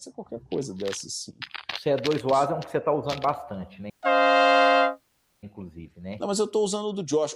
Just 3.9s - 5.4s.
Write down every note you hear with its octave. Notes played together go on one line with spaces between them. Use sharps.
C#4 C5 D#5 F5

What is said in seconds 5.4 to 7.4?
Inclusive, né? Não, mas eu estou usando o do Josh.